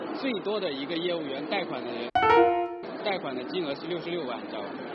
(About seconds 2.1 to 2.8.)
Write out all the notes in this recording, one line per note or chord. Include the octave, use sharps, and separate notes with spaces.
F#5
A4
A#4
F4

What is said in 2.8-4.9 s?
贷款的金额是六十六万，你知道吧？